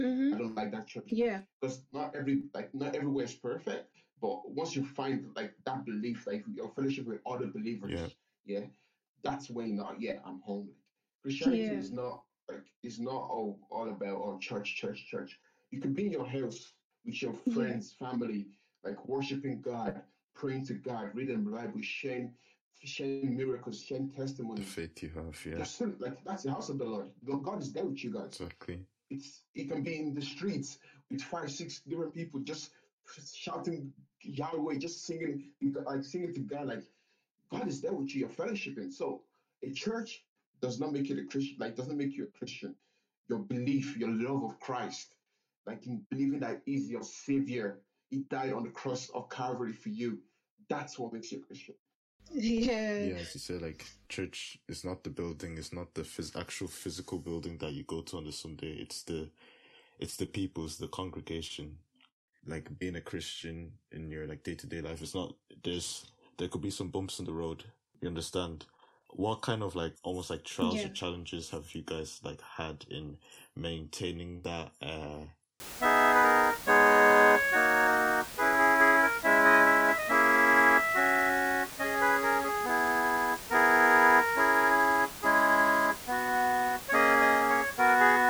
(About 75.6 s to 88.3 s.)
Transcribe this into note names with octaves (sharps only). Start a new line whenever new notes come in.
B3 D#4 G#4 E5
B4
A#4
G#3 B3 D#4 G#4 C#5
A#3 D#4 F#4
C#4 E4 G#4 B4
G#4
G#4
A#4
G#3 C#4 E4 E5
D#5
E5
E5
D#5
A#3 C#4 E4 G#4 E5
C#4 F#4
C#4 G#4 D#5
B4
A#4
G#4
B3 E4 G#4
B3 E4 G#4 A#4
C#4 E4 G#4
G#3 C#4 E4 G#4
B3 F#4
C#5
A#3 C#4 G#4 D#5
D#5
C#5
B3 F#4 A#4
G#4